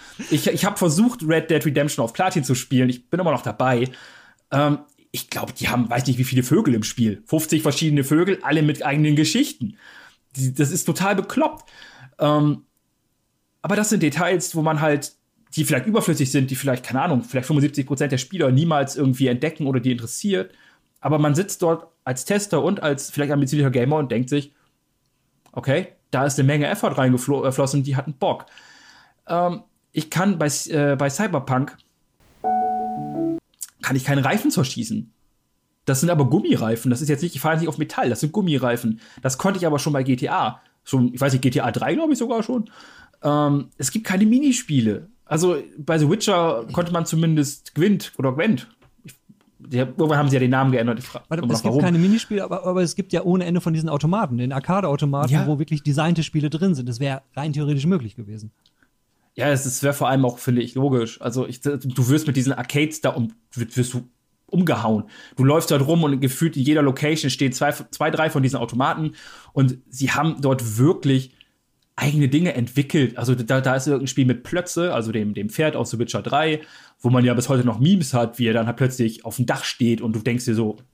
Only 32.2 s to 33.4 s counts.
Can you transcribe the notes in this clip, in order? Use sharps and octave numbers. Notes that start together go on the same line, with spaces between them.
A3 F#5
A3
A3
D3
E4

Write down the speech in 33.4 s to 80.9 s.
kann ich keinen Reifen zerschießen. Das sind aber Gummireifen. Das ist jetzt nicht, ich fahre nicht auf Metall, das sind Gummireifen. Das konnte ich aber schon bei GTA. Schon, ich weiß nicht, GTA 3 glaube ich sogar schon. Ähm, es gibt keine Minispiele. Also bei The Witcher konnte man zumindest Gwent oder Gwent die, irgendwann haben sie ja den Namen geändert. Ich Warte, es gibt warum. keine Minispiele, aber, aber, es gibt ja ohne Ende von diesen Automaten, den Arcade-Automaten, ja. wo wirklich designte Spiele drin sind. Das wäre rein theoretisch möglich gewesen. Ja, es wäre vor allem auch, finde ich, logisch. Also ich, du wirst mit diesen Arcades da um, wirst du umgehauen. Du läufst dort rum und gefühlt in jeder Location stehen zwei, zwei, drei von diesen Automaten und sie haben dort wirklich eigene Dinge entwickelt. Also da, da ist irgendein Spiel mit Plötze, also dem, dem Pferd aus The Witcher 3, wo man ja bis heute noch Memes hat, wie er dann halt plötzlich auf dem Dach steht und du denkst dir so,